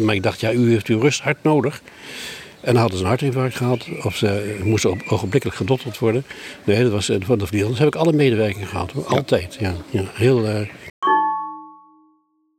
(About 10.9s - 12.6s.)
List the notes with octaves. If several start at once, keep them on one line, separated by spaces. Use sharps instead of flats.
D#4 C#6